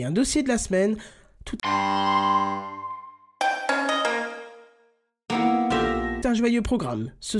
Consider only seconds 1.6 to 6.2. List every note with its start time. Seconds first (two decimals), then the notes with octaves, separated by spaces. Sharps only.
1.65 G2 C6
3.41 G5
3.69 C#4
3.89 D#5
4.05 A#3
5.30 A#3 B3 E4
5.70 A#1 F4 G4 A4 E5 A#6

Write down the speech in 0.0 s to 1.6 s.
un dossier de la semaine, tout